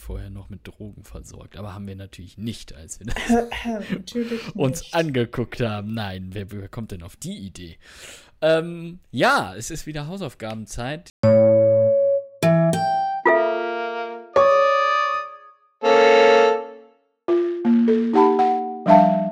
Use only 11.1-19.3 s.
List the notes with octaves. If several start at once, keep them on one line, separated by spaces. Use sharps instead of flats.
A2 C#5
E3
G5
A#3 F4 A4 E5
G#4 C#5 D5 D#6
A#3 C#4 A4
F4
A#3
A4
D#4 G4 F#5 A5 B5
F#5
F3 G3 D4 E5 F5 A5